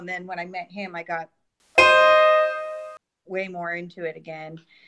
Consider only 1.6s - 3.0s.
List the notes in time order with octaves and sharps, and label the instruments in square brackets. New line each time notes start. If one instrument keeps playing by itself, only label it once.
[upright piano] C5 D#7 [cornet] D#5